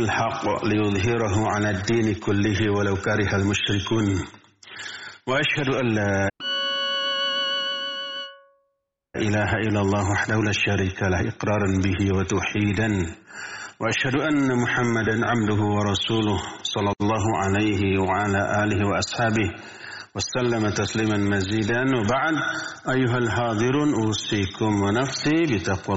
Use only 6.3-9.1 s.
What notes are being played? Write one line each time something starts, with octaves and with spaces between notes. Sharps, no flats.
C#5 F#6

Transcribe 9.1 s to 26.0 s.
إله إلا الله وحده لا شريك له إقرارا به وتوحيدا وأشهد أن محمدا عبده ورسوله صلى الله عليه وعلى آله وأصحابه وسلم تسليما مزيدا وبعد أيها الحاضرون أوصيكم ونفسي بتقوى